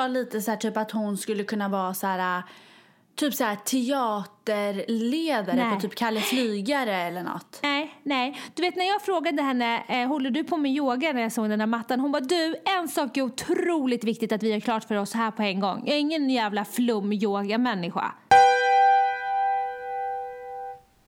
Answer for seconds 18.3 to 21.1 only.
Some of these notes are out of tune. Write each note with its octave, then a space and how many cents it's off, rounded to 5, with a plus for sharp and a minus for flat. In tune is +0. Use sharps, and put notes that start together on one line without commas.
B4 +0 G5 +0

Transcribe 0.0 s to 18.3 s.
jag lite så här typ att hon skulle kunna vara så här, typ så här teaterledare Nej. på typ Kalle Flygare eller något. Nej, nej. Du vet när jag frågade henne, eh, håller du på med yoga när jag såg den där mattan? Hon bara, du, en sak är otroligt viktigt att vi har klart för oss här på en gång. Jag är ingen jävla flum-yoga-människa.